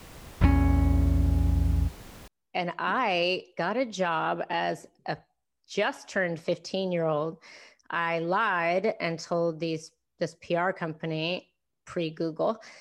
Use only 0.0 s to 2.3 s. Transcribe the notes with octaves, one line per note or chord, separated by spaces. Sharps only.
A#1 E2 D#3 C#4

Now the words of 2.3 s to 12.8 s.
and I got a job as a just turned 15 year old. I lied and told these this PR company pre Google